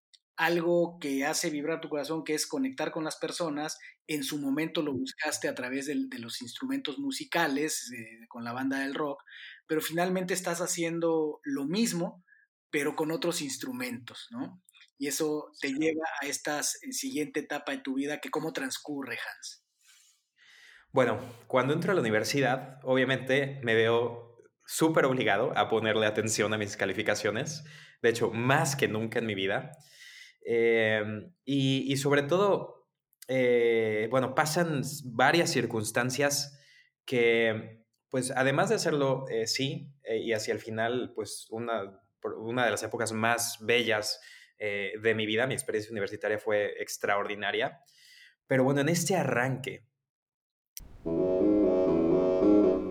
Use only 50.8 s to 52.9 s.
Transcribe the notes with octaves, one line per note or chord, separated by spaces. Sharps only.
E2
F#2
G#2
F#2
E2
F#2
G#2
F#2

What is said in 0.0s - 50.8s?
algo que hace vibrar tu corazón, que es conectar con las personas. En su momento lo buscaste a través de, los instrumentos musicales, eh, con la banda del rock, pero finalmente estás haciendo lo mismo, pero con otros instrumentos, ¿no? Y eso te lleva a esta eh, siguiente etapa de tu vida, que cómo transcurre, Hans. Bueno, cuando entro a la universidad, obviamente me veo súper obligado a ponerle atención a mis calificaciones, de hecho, más que nunca en mi vida. Em, y, sobre todo, eh, bueno, pasan varias circunstancias que, pues, además de hacerlo, eh, sí, eh, y hacia el final, pues, una, una de las épocas más bellas de mi vida, mi experiencia universitaria fue extraordinaria. Pero bueno, en este arranque